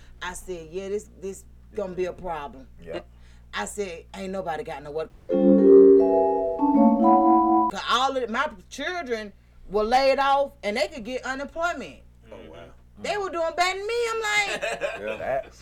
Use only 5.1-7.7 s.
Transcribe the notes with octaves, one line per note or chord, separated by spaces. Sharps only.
G3 C#4 F4 A4 C5
C#4 G4 A#4
A#4 B4 E5 G#5
C#4 D4 A5
A3 A#3 C#5 F5
E4 F5 F#5 B5